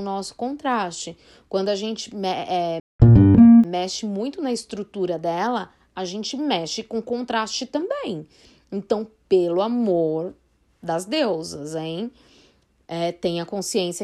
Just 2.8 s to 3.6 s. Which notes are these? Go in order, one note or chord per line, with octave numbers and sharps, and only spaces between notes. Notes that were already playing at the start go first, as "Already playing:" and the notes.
A#2
G2
A#3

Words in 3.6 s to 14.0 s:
mexe muito na estrutura dela, a gente mexe com contraste também. Então, pelo amor das deusas, hein? É, tenha consciência